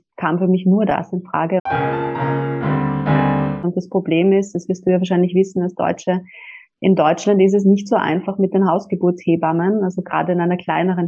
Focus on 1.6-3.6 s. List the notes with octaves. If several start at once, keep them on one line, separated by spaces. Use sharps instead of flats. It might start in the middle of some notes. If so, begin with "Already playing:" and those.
G5
C#2 C#3 F3 A#3 C#4 G#5
A5
C#2 C#3 F3 A#3 C#4 A#5
D#2 D3 G3 C4
D#2 D3 G3 C4 G#5